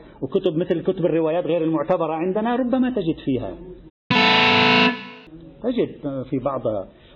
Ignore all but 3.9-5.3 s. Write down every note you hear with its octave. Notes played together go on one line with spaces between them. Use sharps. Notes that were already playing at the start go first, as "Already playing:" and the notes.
B3 A4